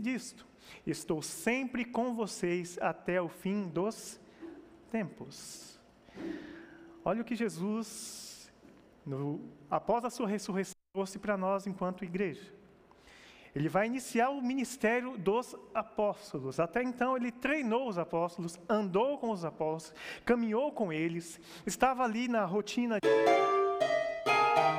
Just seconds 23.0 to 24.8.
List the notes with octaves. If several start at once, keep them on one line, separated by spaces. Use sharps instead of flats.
E4 A4 C#5
G4 F5
D#5 E5
G#4 A#4 F5 G#5 A5
D#3 E5 G5